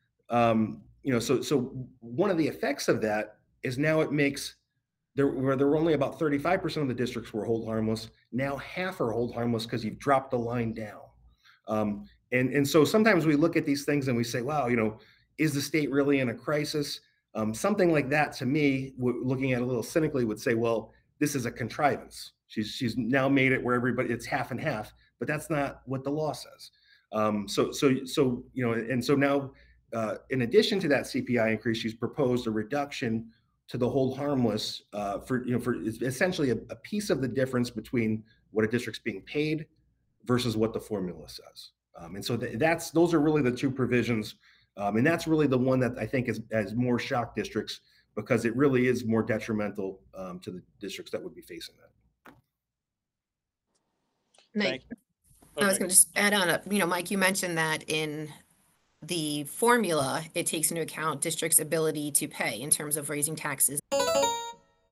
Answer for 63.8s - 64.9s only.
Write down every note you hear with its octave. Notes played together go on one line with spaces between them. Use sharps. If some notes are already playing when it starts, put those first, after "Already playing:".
C#4
B4
E5
C#4
A#4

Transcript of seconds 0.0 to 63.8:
um, you know, so so one of the effects of that is now it makes there where there were only about 35% of the districts were hold harmless. Now half are hold harmless because you've dropped the line down. Um, and and so sometimes we look at these things and we say, wow, you know, is the state really in a crisis? Um, something like that to me, w- looking at it a little cynically, would say, well, this is a contrivance. She's she's now made it where everybody it's half and half, but that's not what the law says. Um, so so so you know, and so now, uh, in addition to that CPI increase, she's proposed a reduction to the hold harmless uh, for you know for essentially a, a piece of the difference between what a district's being paid versus what the formula says. Um, and so th- that's those are really the two provisions um, and that's really the one that I think is has more shock districts because it really is more detrimental um, to the districts that would be facing that. Mike, I was going to just add on up. You know, Mike, you mentioned that in the formula, it takes into account districts' ability to pay in terms of raising taxes